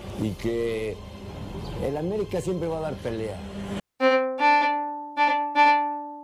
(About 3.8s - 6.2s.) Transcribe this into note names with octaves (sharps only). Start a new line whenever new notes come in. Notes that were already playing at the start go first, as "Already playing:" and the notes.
C4
D4
D4
D4